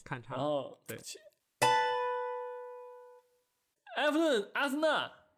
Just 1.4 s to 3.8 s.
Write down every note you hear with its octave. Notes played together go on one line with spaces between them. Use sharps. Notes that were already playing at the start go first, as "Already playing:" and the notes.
B4 A5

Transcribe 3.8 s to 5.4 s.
埃弗顿、阿森纳